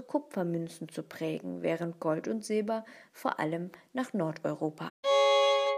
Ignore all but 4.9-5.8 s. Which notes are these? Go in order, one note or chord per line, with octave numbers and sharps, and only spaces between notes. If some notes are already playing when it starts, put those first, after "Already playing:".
G#4 C#5